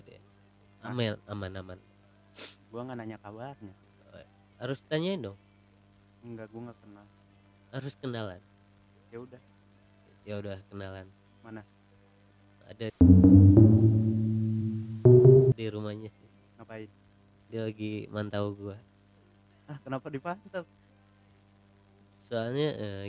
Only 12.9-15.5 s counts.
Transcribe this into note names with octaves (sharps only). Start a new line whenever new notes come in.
F2
F#2
F#2
G2
A2
B2
C3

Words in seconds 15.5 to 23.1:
di rumahnya sih. ngapain? Dia lagi mantau gua. Ah, kenapa dipantau? Soalnya eh,